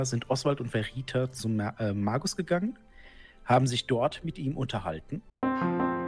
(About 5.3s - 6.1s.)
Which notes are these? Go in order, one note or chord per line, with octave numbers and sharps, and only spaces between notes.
C4
F3
C4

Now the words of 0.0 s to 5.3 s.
sind Oswald und Verita zum Ma äh, Magus gegangen, haben sich dort mit ihm unterhalten.